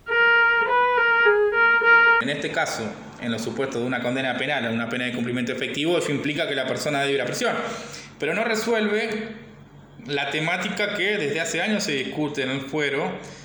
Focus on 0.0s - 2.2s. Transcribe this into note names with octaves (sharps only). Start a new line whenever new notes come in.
A#4
B4
A#4
G#4
A#4
A#4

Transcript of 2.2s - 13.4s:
En este caso, en los supuestos de una condena penal a una pena de cumplimiento efectivo, eso implica que la persona debe ir a prisión. Pero no resuelve la temática que desde hace años se discute en el fuero,